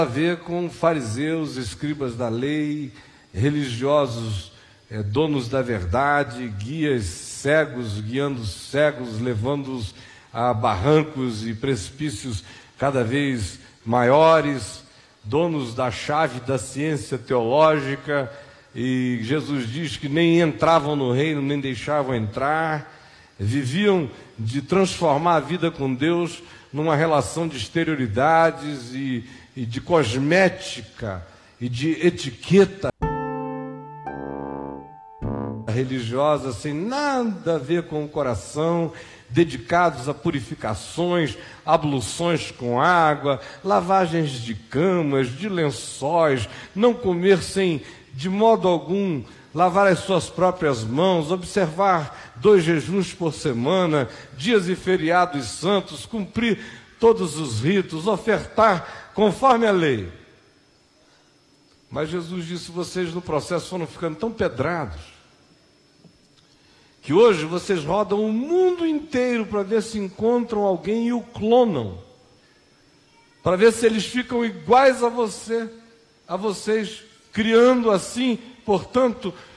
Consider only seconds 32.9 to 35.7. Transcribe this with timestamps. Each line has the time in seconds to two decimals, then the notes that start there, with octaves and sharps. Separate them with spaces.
33.02 D3 C4 A4
34.06 C#2 G5
35.22 C#2 A2